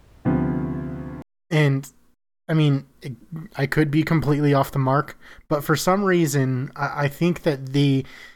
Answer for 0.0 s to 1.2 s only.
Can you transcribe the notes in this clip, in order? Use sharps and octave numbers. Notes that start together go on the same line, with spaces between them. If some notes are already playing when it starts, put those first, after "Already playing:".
D2 C3 F3 B3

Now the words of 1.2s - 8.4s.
and I mean, it, I could be completely off the mark, but for some reason, I, I think that they